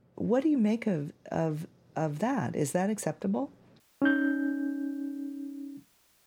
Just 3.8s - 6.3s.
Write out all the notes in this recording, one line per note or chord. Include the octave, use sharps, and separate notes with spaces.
C#4 D#4 G6